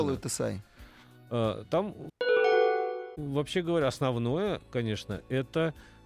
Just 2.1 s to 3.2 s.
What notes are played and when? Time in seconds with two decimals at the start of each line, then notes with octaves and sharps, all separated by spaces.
2.21 B4
2.29 A4
2.37 G4
2.44 F#5
2.52 F#4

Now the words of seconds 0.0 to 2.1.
делают TSI? Э, Там,